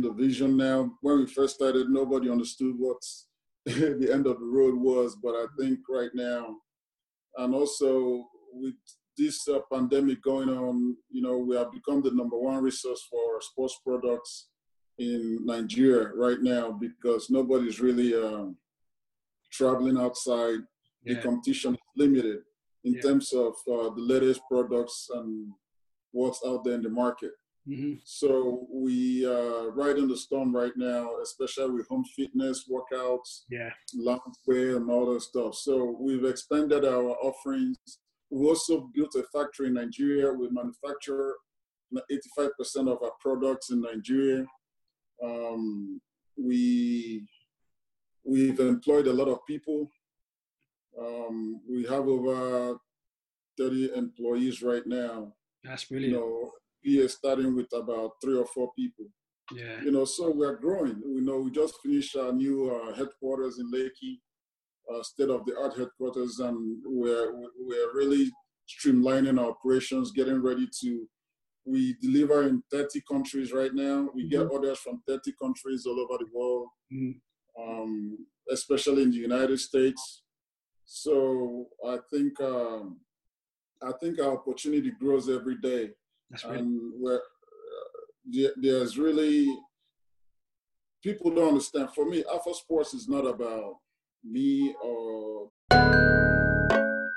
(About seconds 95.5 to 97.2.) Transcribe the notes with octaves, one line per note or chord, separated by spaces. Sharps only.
D1 D3 G#3 B3 F#5 F#6
G6
A3 C#4 C#5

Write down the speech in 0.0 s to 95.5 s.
the vision now. When we first started, nobody understood what the end of the road was, but I think right now, and also with this uh, pandemic going on, you know, we have become the number one resource for sports products in Nigeria right now because nobody's really um, traveling outside. The competition is limited in Yeah. terms of uh, the latest products and what's out there in the market. Hmm So we are right in the storm right now, especially with home fitness, workouts, yeah, loungewear, and all that stuff. So we've expanded our offerings. We also built a factory in Nigeria. We manufacture 85% of our products in Nigeria. Um, we we've employed a lot of people. Um, we have over 30 employees right now. that's You know, we are starting with about three or four people Yeah, you know, so we're growing. We know we just finished our new uh, headquarters in Lekki, uh, state of the art headquarters, and we're we're really streamlining our operations, getting ready to. We deliver in 30 countries right now. We get orders from 30 countries all over the world, Mhm. um, especially in the United States. So I think um, I think our opportunity grows every day that's brilliant. and where uh, there's really people don't understand. For me, AFA Sports is not about me or